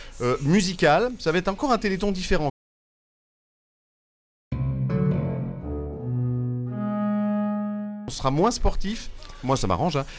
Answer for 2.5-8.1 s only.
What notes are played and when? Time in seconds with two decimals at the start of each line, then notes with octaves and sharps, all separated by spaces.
4.52 C2
4.89 D3 F#3
5.11 F1
5.61 D2
5.95 B2
6.69 G#3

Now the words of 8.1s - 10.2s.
Ce sera moins sportif. Moi, ça m'arrange. Hein.